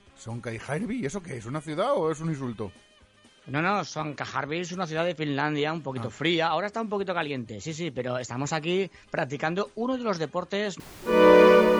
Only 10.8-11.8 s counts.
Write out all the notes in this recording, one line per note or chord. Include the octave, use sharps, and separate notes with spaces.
F#3 A3 D#4 B4 D5